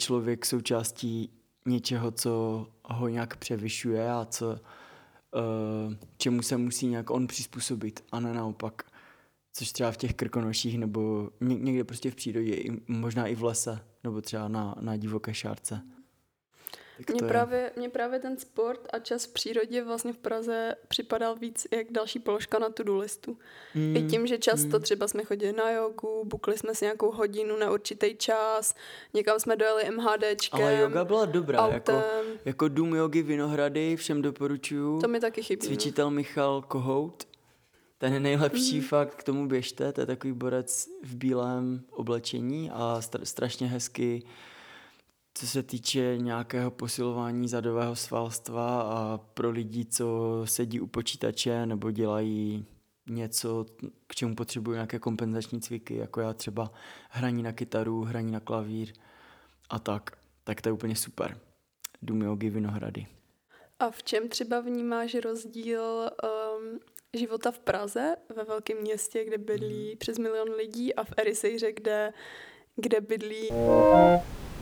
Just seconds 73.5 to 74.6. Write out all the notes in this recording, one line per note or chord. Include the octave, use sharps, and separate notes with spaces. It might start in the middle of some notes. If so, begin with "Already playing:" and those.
Already playing: A#2
D#4 C5
F3 F5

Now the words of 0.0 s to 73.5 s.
člověk součástí něčeho, co ho nějak převyšuje a co, čemu se musí nějak on přizpůsobit a ne naopak. Což třeba v těch krkonoších nebo někde prostě v přírodě, možná i v lese, nebo třeba na, na divoké šárce. Mně právě, právě ten sport a čas v přírodě vlastně v Praze připadal víc jak další položka na tu listu. Mm. I tím, že často mm. třeba jsme chodili na jogu, bukli jsme si nějakou hodinu na určitý čas, někam jsme dojeli MHDčkem. Ale yoga byla dobrá, jako, jako dům jogy Vinohrady, všem doporučuju. To mi taky chybí. No. Cvičitel Michal Kohout, ten je nejlepší mm. fakt, k tomu běžte, to je takový borec v bílém oblečení a strašně hezky co se týče nějakého posilování zadového svalstva a pro lidi, co sedí u počítače nebo dělají něco, k čemu potřebují nějaké kompenzační cviky, jako já třeba hraní na kytaru, hraní na klavír a tak, tak to je úplně super. Dům jogi Vinohrady. A v čem třeba vnímáš rozdíl um, života v Praze, ve velkém městě, kde bydlí hmm. přes milion lidí a v Erisejře, kde kde bydlí,